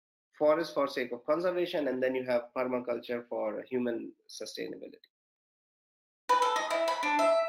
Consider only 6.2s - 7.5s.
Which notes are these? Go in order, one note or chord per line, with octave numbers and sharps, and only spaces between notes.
B4
A4
D#5
E4
B5
D4
E5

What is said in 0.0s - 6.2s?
forest for sake of conservation and then you have permaculture for human sustainability.